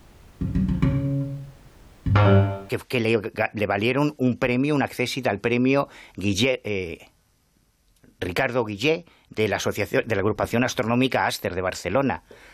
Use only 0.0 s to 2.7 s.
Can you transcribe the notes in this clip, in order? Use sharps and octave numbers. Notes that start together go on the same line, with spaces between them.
F3
G3
F3
C#3
G2
G#2
G2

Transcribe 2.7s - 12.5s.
que, le, valieron un premio, un acceso al premio eh, Ricardo Guillé de de la agrupación astronómica Aster de Barcelona.